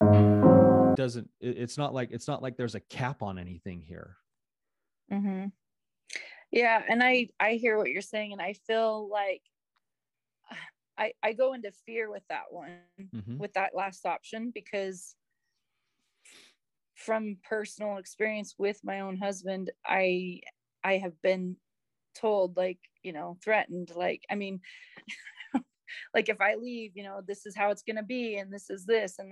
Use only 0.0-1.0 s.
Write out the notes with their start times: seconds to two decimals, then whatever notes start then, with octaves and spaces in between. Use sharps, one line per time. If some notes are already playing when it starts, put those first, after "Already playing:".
0.01 G#2
0.42 F#3 C4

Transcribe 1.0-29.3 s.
doesn't it, it's not like it's not like there's a cap on anything here. Mm-hmm. Yeah and i i hear what you're saying and i feel like i i go into fear with that one mm-hmm. with that last option because from personal experience with my own husband i i have been told like you know threatened like i mean like if i leave you know this is how it's going to be and this is this and